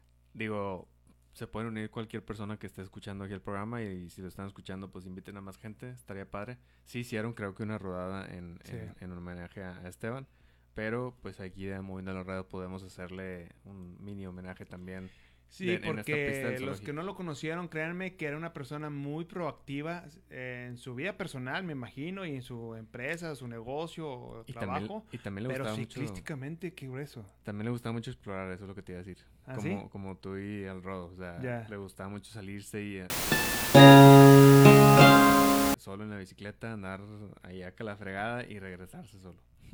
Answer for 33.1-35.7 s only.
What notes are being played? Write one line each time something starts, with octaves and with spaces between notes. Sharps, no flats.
A5
C#3 G#4 A#5
G#3
C#4 C5 F5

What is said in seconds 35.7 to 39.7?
solo en la bicicleta, andar ahí acá la fregada y regresarse solo.